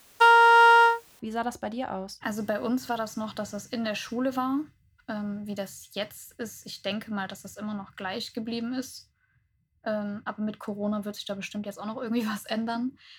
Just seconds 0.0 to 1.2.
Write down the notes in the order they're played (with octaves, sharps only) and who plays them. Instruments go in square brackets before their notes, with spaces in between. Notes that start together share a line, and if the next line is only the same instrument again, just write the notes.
[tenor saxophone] A#4